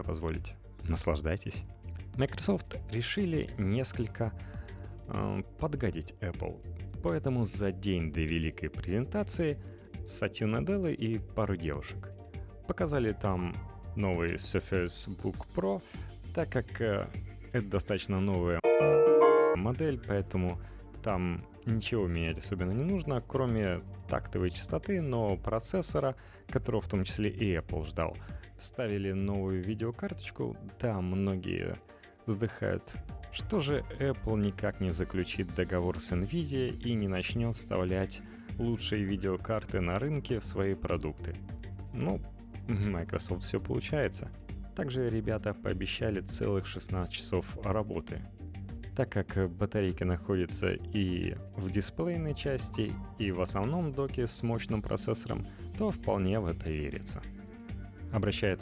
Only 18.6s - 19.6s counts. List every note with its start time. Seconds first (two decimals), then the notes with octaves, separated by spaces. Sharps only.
18.64 F4 A4 A#4 D#5
18.80 D2 D5 D#7
18.93 E6
19.06 D4 D#4
19.21 G#4 A4 F5 A#5 C6 C#6
19.38 C#5